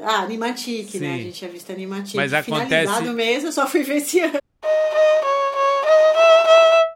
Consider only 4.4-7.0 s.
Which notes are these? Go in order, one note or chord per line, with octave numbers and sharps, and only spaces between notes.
D#5
D#5
C#5
C#5
D#5
E5
E5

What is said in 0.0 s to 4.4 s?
Ah, Animatic, né? A gente tinha visto Animatic. Mas acontece- Finalizado mesmo, eu só fui ver esse ano.